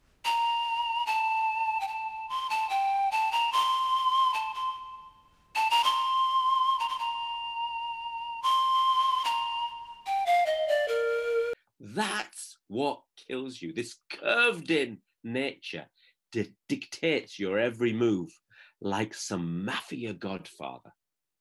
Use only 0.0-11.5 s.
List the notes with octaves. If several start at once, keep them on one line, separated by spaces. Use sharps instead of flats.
A#5
A5
G5
A5
C6
A5
G5
A5
A#5
C6
A5
C6
A5
A#5
C6
A#5
C6
A#5
C6
A#5
G5
F5
D#5
D5
A#4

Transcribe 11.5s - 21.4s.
That's what kills you. This curved in nature di- dictates your every move like some mafia godfather.